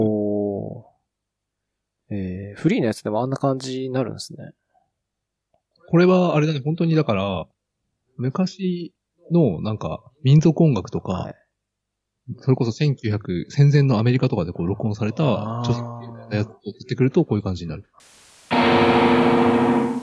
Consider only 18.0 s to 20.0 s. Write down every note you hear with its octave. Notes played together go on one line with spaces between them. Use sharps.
A#3 B3 C#4 F4 A4 A#4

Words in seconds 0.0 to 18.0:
おーえー、フリーのやつでもあんな感じになるんですね。これは、あれだね、本当にだから、昔の、なんか、民族音楽とか、はい。それこそ1900、戦前のアメリカとかでこう録音された著作権のやつを取ってくるとこういう感じになる。